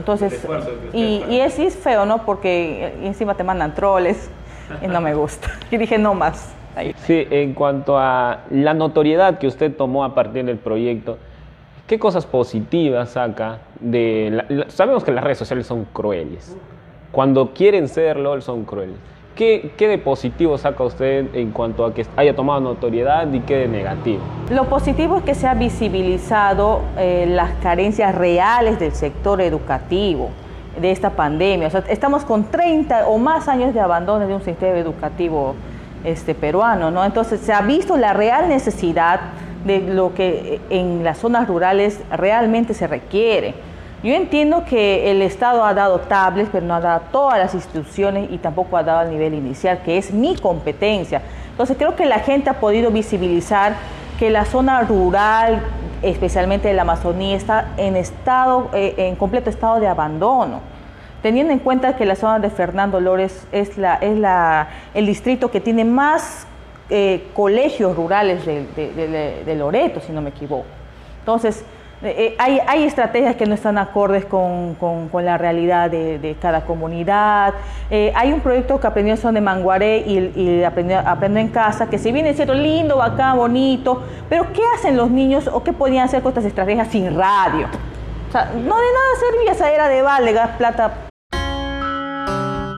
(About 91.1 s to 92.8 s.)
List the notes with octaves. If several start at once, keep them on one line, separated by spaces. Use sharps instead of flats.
A#1 E2 C#4 F4 G7
E2 E6 F#6
C3 G3
D#2 C#3